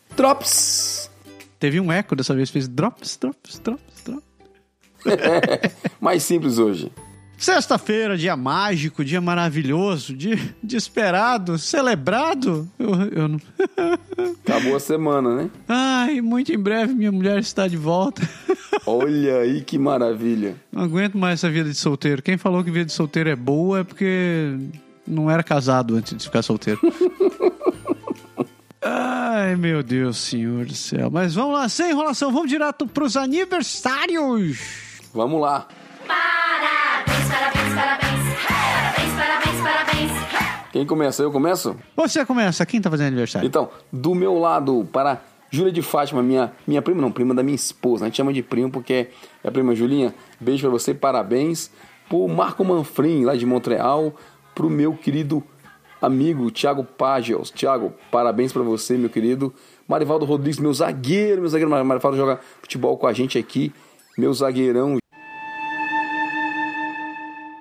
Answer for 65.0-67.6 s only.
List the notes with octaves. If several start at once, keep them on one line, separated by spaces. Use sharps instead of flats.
D#4 A5